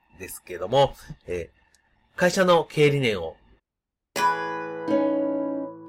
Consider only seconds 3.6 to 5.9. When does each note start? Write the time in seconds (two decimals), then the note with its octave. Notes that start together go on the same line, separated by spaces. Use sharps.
4.16 A2 E3 G#4 B4
4.88 C#4 D#4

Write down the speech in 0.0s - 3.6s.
ですけども、えー、会社の経営理念を